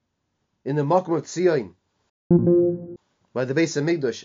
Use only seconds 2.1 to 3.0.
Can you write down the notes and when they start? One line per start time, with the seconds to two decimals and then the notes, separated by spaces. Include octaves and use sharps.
2.31 F3
2.38 A#2
2.46 F3